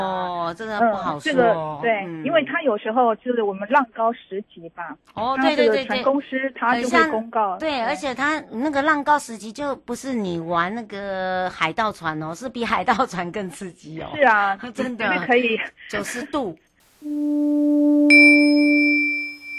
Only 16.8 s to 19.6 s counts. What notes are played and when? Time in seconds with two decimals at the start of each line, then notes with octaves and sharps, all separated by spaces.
17.04 D4
18.10 D7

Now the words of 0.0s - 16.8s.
哦，真的不好说。嗯、这个对，嗯、因为它有时候就是我们浪高十级吧。哦，对对对对。船公司它就会公告。对，对，而且它那个浪高十级就不是你玩那个海盗船哦，是比海盗船更刺激哦。是啊， 真的可以九十度。